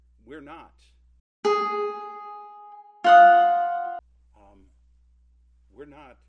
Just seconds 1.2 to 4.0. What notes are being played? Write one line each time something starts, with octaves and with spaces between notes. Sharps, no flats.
G#4
F4 F#5 D#6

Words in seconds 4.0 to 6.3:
Um, we're not.